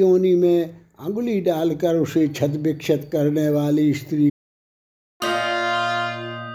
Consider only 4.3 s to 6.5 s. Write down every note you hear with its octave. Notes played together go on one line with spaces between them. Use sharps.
A#2 F4 D#5 D#6 G6 B6